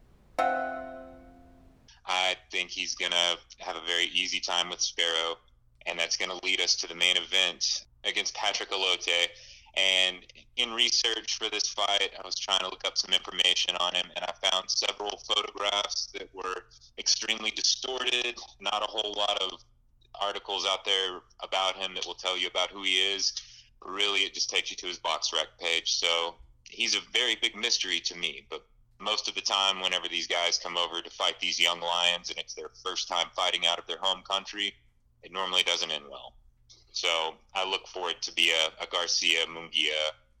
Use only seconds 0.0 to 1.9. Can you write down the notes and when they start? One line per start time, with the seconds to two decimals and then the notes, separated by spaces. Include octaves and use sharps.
0.39 C4 F4 E5 F#5